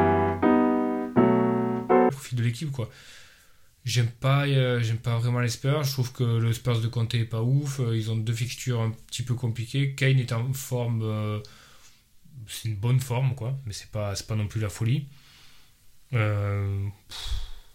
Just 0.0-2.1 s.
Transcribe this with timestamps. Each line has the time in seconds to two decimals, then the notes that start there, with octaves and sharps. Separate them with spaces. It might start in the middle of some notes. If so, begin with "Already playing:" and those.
Already playing: F#2 E3 G3 B3
0.42 G3 B3 D#4
1.16 B2 F#3 A3
1.89 F#3 B3 F#4 A4 C5